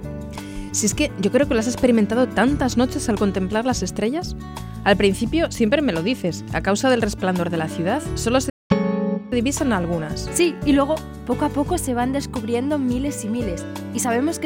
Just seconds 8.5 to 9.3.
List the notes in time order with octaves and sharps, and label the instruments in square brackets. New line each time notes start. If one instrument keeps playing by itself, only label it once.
[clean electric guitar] F#3 G#3 C4 G#4 A4 C#5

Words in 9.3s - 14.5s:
divisan algunas. sí, y luego poco a poco se van descubriendo miles y miles, y sabemos que